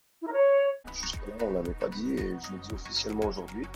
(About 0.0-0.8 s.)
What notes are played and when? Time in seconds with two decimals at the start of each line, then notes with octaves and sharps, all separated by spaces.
0.21 E4
0.27 A#4
0.32 C#5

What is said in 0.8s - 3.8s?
jusque-là, on l'avait pas dit et je le dis officiellement aujourd'hui.